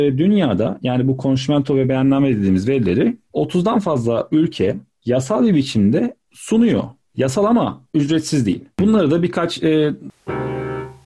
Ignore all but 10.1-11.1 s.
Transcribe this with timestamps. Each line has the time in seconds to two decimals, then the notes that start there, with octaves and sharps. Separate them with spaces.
10.27 D2 C3 D#3 G3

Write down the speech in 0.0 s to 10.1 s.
dünyada yani bu konşimento ve beyanname dediğimiz verileri 30'dan fazla ülke yasal bir biçimde sunuyor. Yasal ama ücretsiz değil. Bunları da birkaç e,